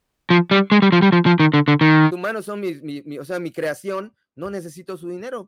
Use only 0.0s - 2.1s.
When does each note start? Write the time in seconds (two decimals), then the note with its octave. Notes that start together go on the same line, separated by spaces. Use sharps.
0.30 F3
0.51 G3
0.72 G#3
0.82 G3
0.92 F3
1.02 G3
1.12 F3
1.26 F3
1.40 D#3
1.54 D3
1.68 D3
1.81 D#3